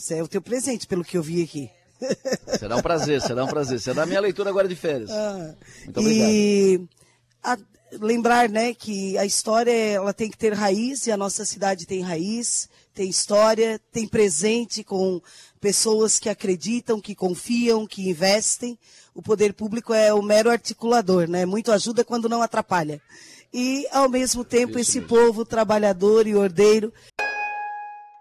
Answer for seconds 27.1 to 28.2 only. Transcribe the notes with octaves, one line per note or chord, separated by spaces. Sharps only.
G#5